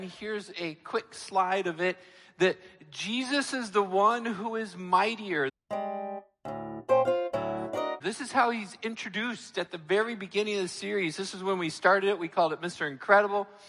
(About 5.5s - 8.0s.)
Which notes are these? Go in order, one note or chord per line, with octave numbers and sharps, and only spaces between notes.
G3 G#3
D2 A2
A#2 A#3 C#4 C5 G5
F4 C5 F5
D2 A2 F#3 A3 E4
D4 F#4 A#4 D5 D#5